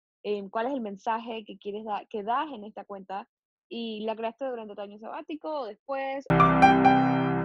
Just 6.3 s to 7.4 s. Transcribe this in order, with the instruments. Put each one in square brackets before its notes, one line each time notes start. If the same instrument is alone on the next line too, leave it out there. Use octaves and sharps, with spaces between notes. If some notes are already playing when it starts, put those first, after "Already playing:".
Already playing: [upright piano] C2 C3 E3
D6
G5
G5